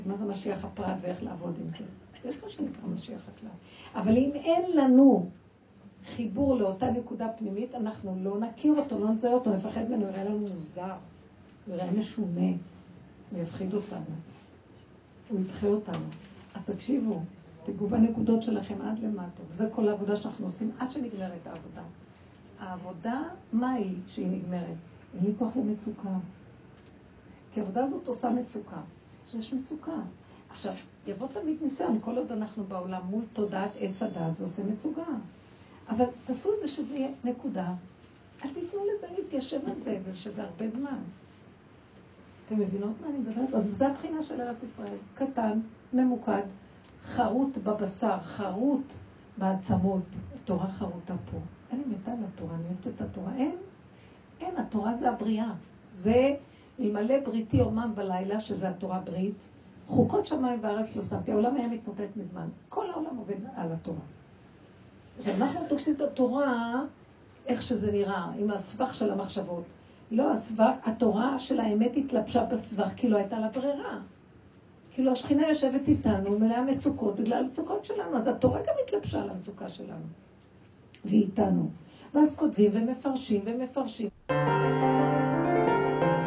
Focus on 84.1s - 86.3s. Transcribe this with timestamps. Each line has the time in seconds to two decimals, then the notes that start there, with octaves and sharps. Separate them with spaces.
84.29 D3 C5
84.47 G3 A#4
84.63 C4 A4
84.82 C4 G4
84.98 D3 D4
85.16 C4 D4
85.32 D3 E4
85.45 F4
85.50 D3
85.55 A4
85.67 G3 A#4
85.84 C4
86.01 E3 C5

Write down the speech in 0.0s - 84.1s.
מה זה משיח הפרט ואיך לעבוד עם זה. יש מה שנקרא משיח הכלל. אבל אם אין לנו חיבור לאותה נקודה פנימית, אנחנו לא נכיר אותו, לא נזהה אותו, נפחד ממנו, יראה לנו מוזר, יראה משונה, הוא יפחיד אותנו, הוא ידחה אותנו. אז תקשיבו, תיגעו בנקודות שלכם עד למטה, וזה כל העבודה שאנחנו עושים עד שנגמרת העבודה. העבודה, מה היא שהיא נגמרת? אין לי כוח למצוקה. כי העבודה הזאת עושה מצוקה. יש מצוקה. עכשיו, יבוא תמיד ניסיון, כל עוד אנחנו בעולם מול תודעת עץ הדת, זה עושה מצוקה. אבל תעשו את זה שזה יהיה נקודה. אל תיתנו לזה להתיישב על זה, ושזה הרבה זמן. אתם מבינות מה אני מדברת? אז זו הבחינה של ארץ ישראל. קטן, ממוקד, חרוט בבשר, חרוט בעצמות. התורה חרוטה פה. אני מתה על התורה, אני אוהבת את התורה. אין, אין, התורה זה הבריאה. זה אלמלא בריתי אומם בלילה, שזה התורה ברית, חוקות שמיים וארץ לא שמתי, העולם היה מתמוטט מזמן. כל העולם עובד על התורה. עכשיו, אנחנו תופסים את התורה איך שזה נראה, עם הסבך של המחשבות. לא, הסבך, התורה של האמת התלבשה בסבך כי לא הייתה לה ברירה. כאילו השכינה יושבת איתנו, מלאה מצוקות, בגלל המצוקות שלנו, אז התורה גם התלבשה על המצוקה שלנו. והיא איתנו. ואז כותבים ומפרשים ומפרשים